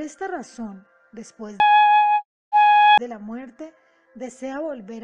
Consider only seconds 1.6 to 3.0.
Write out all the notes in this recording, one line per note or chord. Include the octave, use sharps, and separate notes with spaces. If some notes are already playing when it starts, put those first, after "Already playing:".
Already playing: G#5
G#5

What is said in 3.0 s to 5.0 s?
de la muerte, desea volver